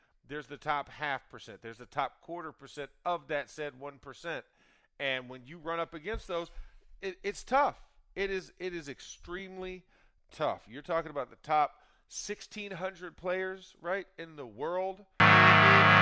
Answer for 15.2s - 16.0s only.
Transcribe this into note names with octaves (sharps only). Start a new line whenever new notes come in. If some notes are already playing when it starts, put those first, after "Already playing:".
Already playing: G#2 D#3 F#3 A3
F#4
G4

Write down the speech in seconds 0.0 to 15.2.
There's the top half percent, there's the top quarter percent of that said 1%. And when you run up against those, it, it's tough. It is it is extremely tough. You're talking about the top 1600 players, right, in the world